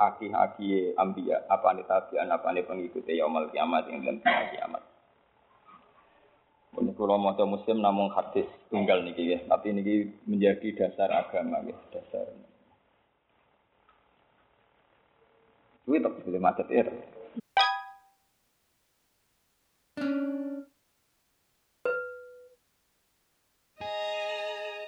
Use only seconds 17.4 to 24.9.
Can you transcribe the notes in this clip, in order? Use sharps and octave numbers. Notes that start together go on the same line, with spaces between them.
G5 B5 D#6 G#6
C#4 D4
B4
G#4 D#5 A#5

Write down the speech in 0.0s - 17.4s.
akih-akih ambiya apane tabian apane pengikute yaumul kiamat ing dalem kiamat. Ini kalau mau muslim namun hadis tunggal niki ya, tapi niki menjadi dasar agama ya, dasar. Duit tak boleh macet ya.